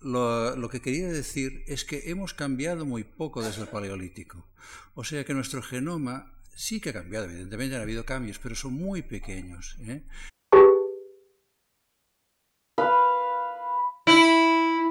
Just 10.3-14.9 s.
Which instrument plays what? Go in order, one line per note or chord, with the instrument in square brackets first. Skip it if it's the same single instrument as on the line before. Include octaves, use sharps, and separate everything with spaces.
[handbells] G4 G#4 B4 A5 C#6
[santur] B4 F5
[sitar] E4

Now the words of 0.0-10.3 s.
lo, lo, que quería decir es que hemos cambiado muy poco desde el Paleolítico. O sea que nuestro genoma sí que ha cambiado, evidentemente han habido cambios, pero son muy pequeños ¿eh?